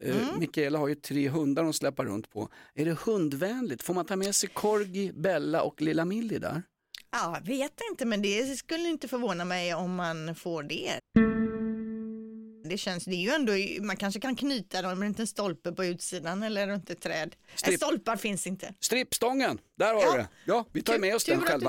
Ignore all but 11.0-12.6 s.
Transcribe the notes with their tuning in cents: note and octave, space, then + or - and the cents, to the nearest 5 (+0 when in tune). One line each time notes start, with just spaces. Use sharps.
A3 +10